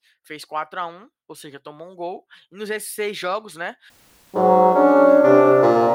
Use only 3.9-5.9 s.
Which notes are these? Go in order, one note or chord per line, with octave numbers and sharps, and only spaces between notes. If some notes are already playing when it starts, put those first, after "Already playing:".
G#2 F#3
C#4 D4
C3 D4
A#2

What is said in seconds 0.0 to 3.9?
fez 4 a 1 ou seja, tomou um gol. E nos seis jogos, né?